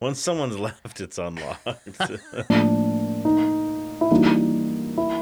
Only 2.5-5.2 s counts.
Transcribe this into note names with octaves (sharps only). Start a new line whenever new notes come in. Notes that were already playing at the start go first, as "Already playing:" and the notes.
Already playing: A2 F3 A#3 D4
D#4
E4
E3 G3 A#3 D4 D#4 F#4
E4